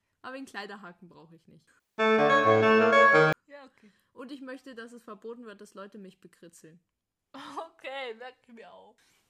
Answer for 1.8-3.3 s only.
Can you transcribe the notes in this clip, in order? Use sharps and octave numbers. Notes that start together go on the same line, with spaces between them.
A3
D3
C#5
A2
A3
A#3
C#5
D#3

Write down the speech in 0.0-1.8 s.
Aber den Kleiderhaken brauche ich nicht.